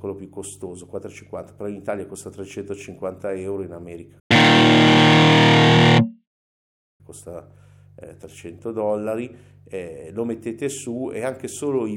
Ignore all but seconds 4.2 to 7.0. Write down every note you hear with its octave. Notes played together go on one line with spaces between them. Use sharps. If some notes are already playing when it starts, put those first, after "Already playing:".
A#2 D#3